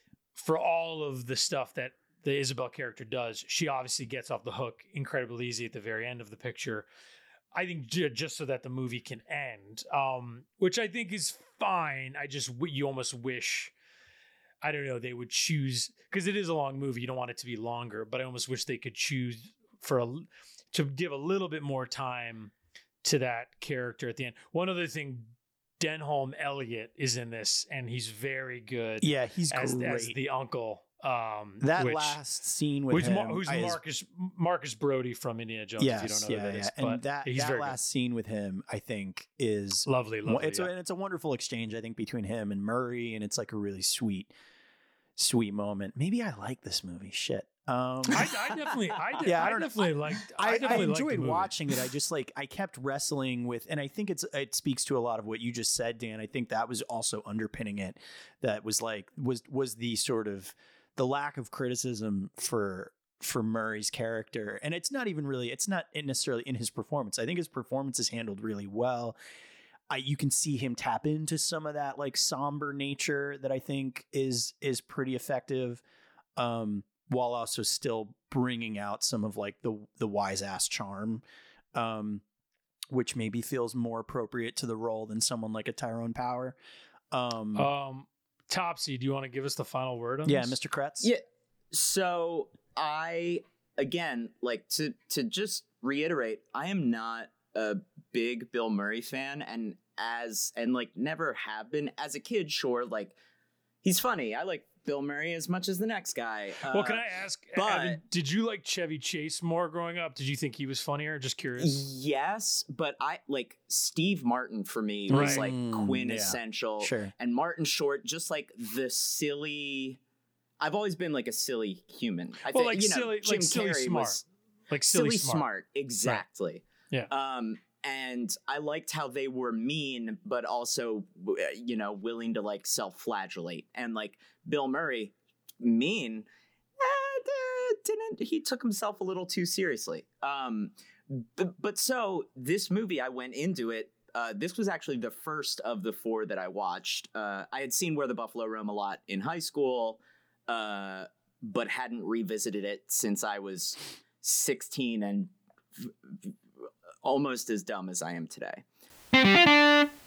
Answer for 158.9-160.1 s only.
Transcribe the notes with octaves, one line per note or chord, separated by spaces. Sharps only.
C4
G3
F4
D4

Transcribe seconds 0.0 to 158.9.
for all of the stuff that the isabel character does she obviously gets off the hook incredibly easy at the very end of the picture I think just so that the movie can end, um, which I think is fine. I just you almost wish, I don't know, they would choose because it is a long movie. You don't want it to be longer, but I almost wish they could choose for a to give a little bit more time to that character at the end. One other thing, Denholm Elliott is in this, and he's very good Yeah, he's as great. as the uncle. Um, that which, last scene with who's, Mar- who's is- Marcus Marcus Brody from Indiana Jones. yes, if you don't know yeah, who that yeah. is, and that he's that last scene with him, I think, is lovely, lovely. it's yeah. a, and it's a wonderful exchange, I think, between him and Murray, and it's like a really sweet, sweet moment. Maybe I like this movie. Shit. Um, I, I definitely, I, did, Yeah, I I, definitely liked. I, I, I definitely enjoyed watching it. I just like I kept wrestling with, and I think it's it speaks to a lot of what you just said, Dan. I think that was also underpinning it. That was like was was the sort of the lack of criticism for for Murray's character, and it's not even really it's not necessarily in his performance. I think his performance is handled really well. I, you can see him tap into some of that like somber nature that I think is is pretty effective, um, while also still bringing out some of like the the wise ass charm, um, which maybe feels more appropriate to the role than someone like a Tyrone Power. Um, Um, Topsy, do you want to give us the final word on this? yeah, this? Mr. Kretz. Yeah. So I again like to to just reiterate, I am not a big Bill Murray fan, and as and like never have been as a kid. Sure, like he's funny. I like Bill Murray as much as the next guy. Well, Uh, can I ask, but- Evan, did you like Chevy Chase more growing up? Did you think he was funnier? Just curious. Yes, but I like Steve Martin for me was Right. like Mm, yeah. quintessential. Sure. And Martin Short, just like the silly. I've always been like a silly human. I Well, think, like you know, silly- Jim like silly Carrey smart. was Like silly, silly, smart. smart. exactly. Yeah. Um, and I liked how they were mean, but also, uh, you know, willing to like self-flagellate. And like Bill Murray, mean, eh, d- didn't he took himself a little too seriously. Um, b- but so this movie, I went into it. Uh, this was actually the first of the four that I watched. Uh, I had seen Where the Buffalo Roam a lot in high school, uh, but hadn't revisited it since I was 16 and almost as dumb as I am today.